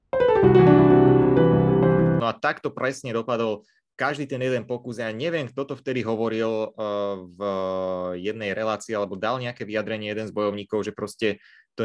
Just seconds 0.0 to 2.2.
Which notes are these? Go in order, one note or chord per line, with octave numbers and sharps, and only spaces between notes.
C5
B4
A4
G4
C2 F#4
E3 F#4
D4
E3 E4
C3 F#4
C3
C3
E3 B4
C2
C3
E3 C5
E3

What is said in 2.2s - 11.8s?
no a takto presne dopadol každý ten jeden pokus, ja neviem, kto to vtedy hovoril uh, v jednej relácii alebo dal nejaké vyjadrenie jeden z bojovníkov, že proste to